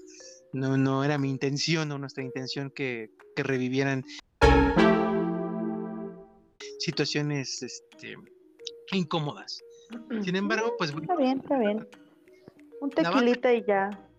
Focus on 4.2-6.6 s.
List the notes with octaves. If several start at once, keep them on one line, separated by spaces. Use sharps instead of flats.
G1 C2 C#4 A4 A#4 G#5
F3 A3 E4 G4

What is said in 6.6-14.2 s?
situaciones este, incómodas. Sin embargo, pues Está bien, está bien. Un tequilita y ya.